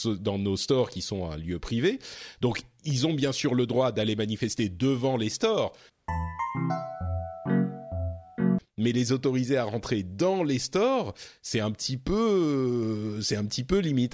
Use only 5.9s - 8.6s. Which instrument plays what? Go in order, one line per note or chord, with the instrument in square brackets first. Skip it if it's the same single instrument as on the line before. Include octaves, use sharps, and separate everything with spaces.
[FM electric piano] E2 A5 B5
A#5 C6
C3 E3
E5 F#5
F2
C#3 F#3 A#3
F2
C#3 F#3 A#3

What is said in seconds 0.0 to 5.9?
dans nos stores qui sont un lieu privé. Donc ils ont bien sûr le droit d'aller manifester devant les stores,